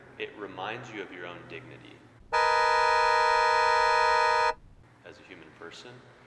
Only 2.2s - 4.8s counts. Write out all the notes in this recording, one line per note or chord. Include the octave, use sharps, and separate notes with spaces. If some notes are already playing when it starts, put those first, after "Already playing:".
A#4 B4 D#5 G#5 A5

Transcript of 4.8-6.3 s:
as a human person.